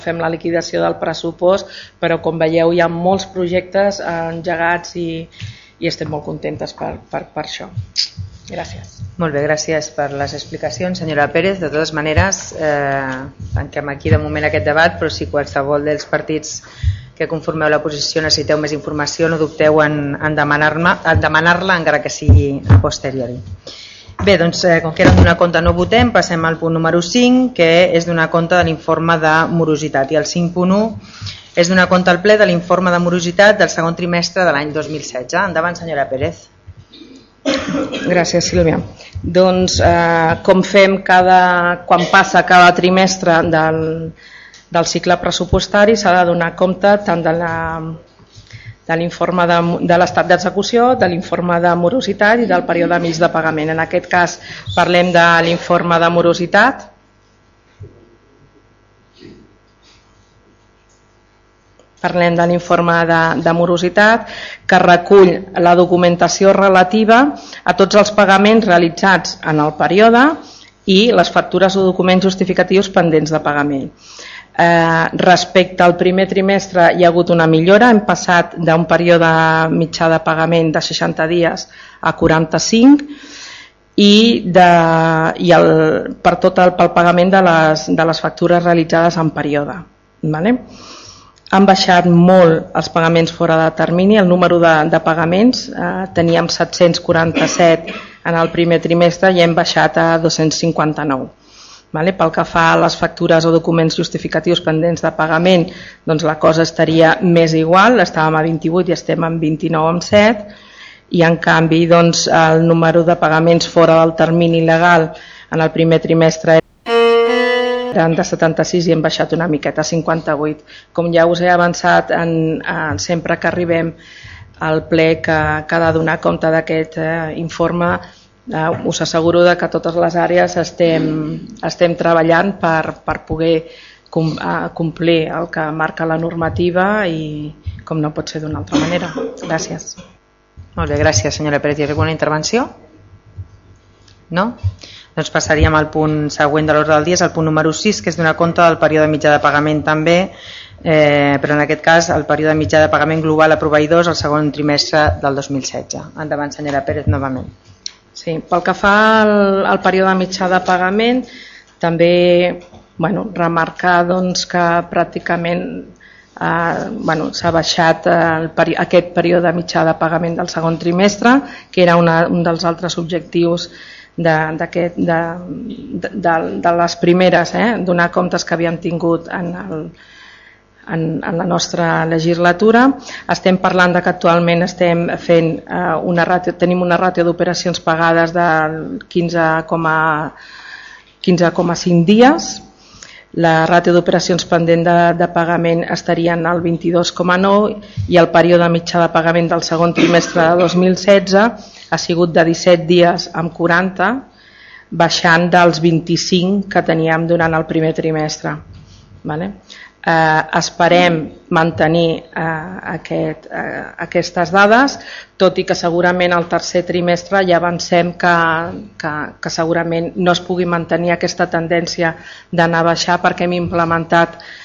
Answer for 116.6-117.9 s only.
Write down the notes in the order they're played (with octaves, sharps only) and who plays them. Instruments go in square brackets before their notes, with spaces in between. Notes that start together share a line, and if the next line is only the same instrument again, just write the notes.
[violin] A#3
B3